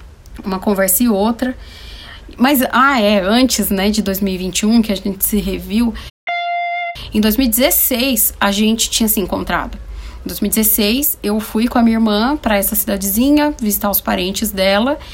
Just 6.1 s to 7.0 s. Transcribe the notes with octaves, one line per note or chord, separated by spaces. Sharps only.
F5